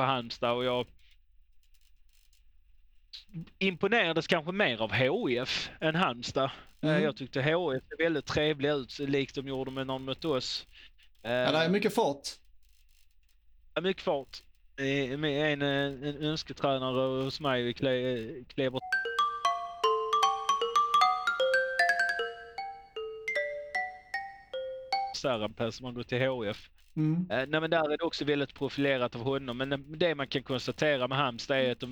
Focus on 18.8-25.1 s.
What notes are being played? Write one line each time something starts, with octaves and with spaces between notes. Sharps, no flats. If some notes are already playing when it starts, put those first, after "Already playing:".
Already playing: F#5
G6
A#4
D6
F5 C#6
A4 C6
D6
G5 C#6
C#6
A#4
D6
D6
F#5 D#6
F6
C5
G6
F5 A6
G#6
G6
G#6
A#4
G5
A4
C7
D5 B6
F#5 B6
G5 A#6
C5
G5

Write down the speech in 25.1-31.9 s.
Särenpää, som har gått till HF. Mm. Eh, nej, men där är det också väldigt profilerat av honom. Men det man kan konstatera med Halmstad är att de